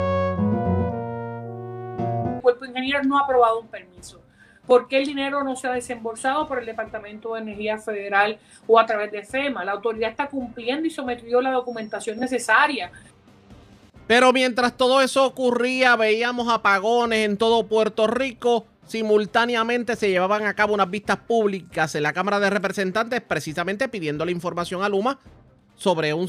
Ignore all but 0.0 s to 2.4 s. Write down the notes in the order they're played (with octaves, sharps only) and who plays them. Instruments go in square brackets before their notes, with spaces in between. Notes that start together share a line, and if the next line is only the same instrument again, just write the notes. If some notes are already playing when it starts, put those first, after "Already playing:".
Already playing: [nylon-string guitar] F#2 F#3 [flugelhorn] C#5
[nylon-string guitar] G#2 G#3 [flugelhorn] B4
[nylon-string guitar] A#2 A#3
F#2 F#3
A#2 A#3
[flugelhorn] A#4
F#4
[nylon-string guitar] A#2 A#3
B2 B3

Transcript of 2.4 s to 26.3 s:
cuerpo de ingenieros no ha aprobado un permiso ¿Por qué el dinero no se ha desembolsado por el Departamento de Energía Federal o a través de FEMA? La autoridad está cumpliendo y sometió la documentación necesaria. Pero mientras todo eso ocurría, veíamos apagones en todo Puerto Rico. Simultáneamente se llevaban a cabo unas vistas públicas en la Cámara de Representantes precisamente pidiendo la información a Luma sobre un